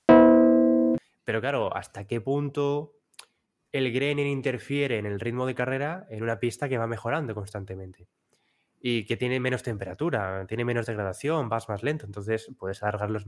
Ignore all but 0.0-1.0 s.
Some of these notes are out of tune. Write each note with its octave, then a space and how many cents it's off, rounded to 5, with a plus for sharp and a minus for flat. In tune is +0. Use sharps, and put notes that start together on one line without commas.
B3 -25 E4 -25 C5 -5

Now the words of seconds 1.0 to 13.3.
Pero claro, ¿hasta qué punto el graining interfiere en el ritmo de carrera en una pista que va mejorando constantemente? Y que tiene menos temperatura, tiene menos degradación, vas más lento, entonces puedes alargar los